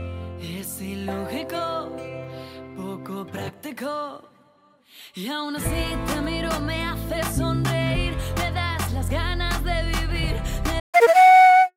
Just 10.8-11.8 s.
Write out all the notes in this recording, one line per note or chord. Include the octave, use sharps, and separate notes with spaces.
F5
A#4
E5
F#5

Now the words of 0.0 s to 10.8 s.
es ilógico, poco práctico. Y aún así te miro, me hace sonreír, me das las ganas de vivir, me